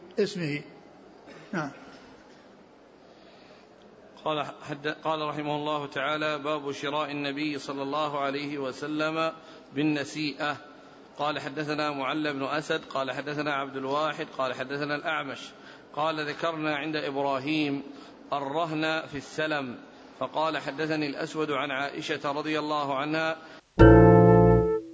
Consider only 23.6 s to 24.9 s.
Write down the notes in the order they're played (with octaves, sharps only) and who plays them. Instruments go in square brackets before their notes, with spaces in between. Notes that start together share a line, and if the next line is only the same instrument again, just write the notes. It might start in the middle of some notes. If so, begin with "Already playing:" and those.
[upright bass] A#1 [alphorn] F3 [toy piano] E4 B4 C#5 [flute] A4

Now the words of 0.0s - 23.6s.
اسمه. نعم. قال حد قال رحمه الله تعالى باب شراء النبي صلى الله عليه وسلم بالنسيئة. قال حدثنا معل بن أسد قال حدثنا عبد الواحد قال حدثنا الأعمش. قال ذكرنا عند إبراهيم الرهن في السلم. فقال حدثني الأسود عن عائشة رضي الله عنها